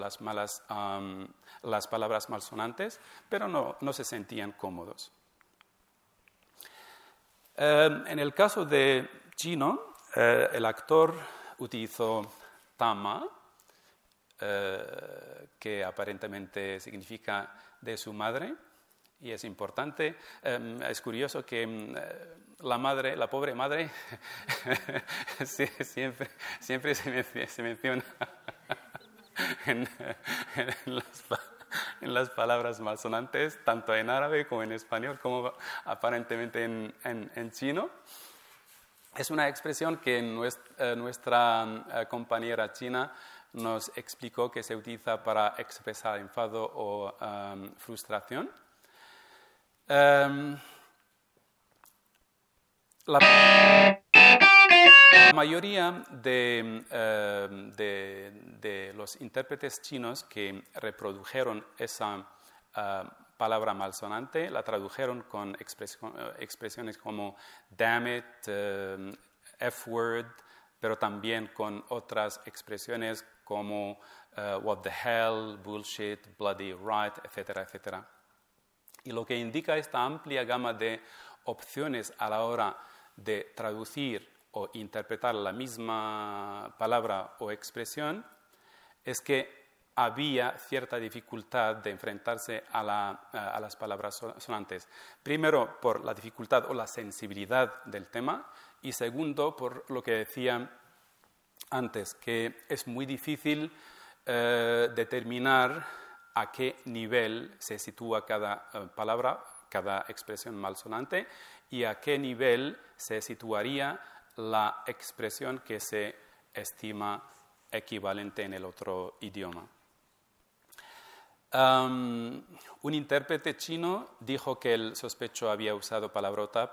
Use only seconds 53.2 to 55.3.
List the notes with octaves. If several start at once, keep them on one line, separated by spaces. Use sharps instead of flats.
G3 D#5
B3 A4
G4
F4
C#5
F#4 C5